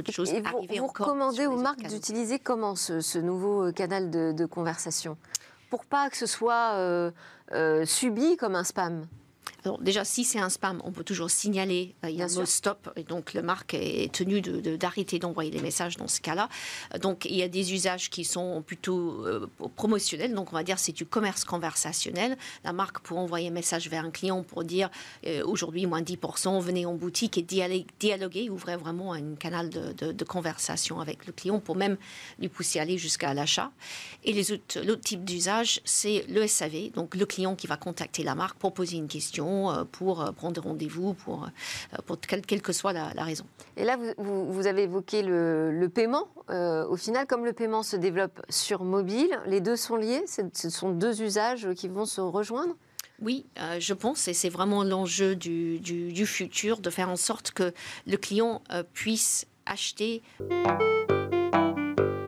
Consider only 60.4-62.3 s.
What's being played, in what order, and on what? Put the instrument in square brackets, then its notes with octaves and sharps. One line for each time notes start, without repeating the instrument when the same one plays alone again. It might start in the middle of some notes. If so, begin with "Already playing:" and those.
Already playing: [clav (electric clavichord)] G1
[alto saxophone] F4
[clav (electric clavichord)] G2 E3
[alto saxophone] A4
[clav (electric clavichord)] G1 [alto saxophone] G4
[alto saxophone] F4
[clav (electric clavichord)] G2 E3 [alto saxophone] E4
[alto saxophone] D4
[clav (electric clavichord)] G1 [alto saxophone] G4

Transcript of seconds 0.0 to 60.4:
de choses et vous, vous recommandez aux marques d'utiliser comment ce, nouveau euh, canal de, conversation? Pour pas que ce soit euh, euh, subi comme un spam? Alors déjà, si c'est un spam, on peut toujours signaler, il y a un mot stop, et donc le marque est tenu d'arrêter d'envoyer des messages dans ce cas-là. Donc il y a des usages qui sont plutôt euh, promotionnels, donc on va dire c'est du commerce conversationnel. La marque peut envoyer un message vers un client pour dire euh, aujourd'hui moins 10%, venez en boutique et dialoguer, ouvrir vraiment un canal de, conversation avec le client pour même lui pousser à aller jusqu'à l'achat. Et l'autre type d'usage, c'est le SAV, donc le client qui va contacter la marque pour poser une question euh, pour euh, prendre rendez-vous, pour, euh, pour quelle, que soit la, raison. Et là, vous, vous, avez évoqué le, paiement. au final, comme le paiement se développe sur mobile, les deux sont liés? Ce sont deux usages qui vont se rejoindre? Oui, je pense, et c'est vraiment l'enjeu du, du, futur, de faire en sorte que le client puisse acheter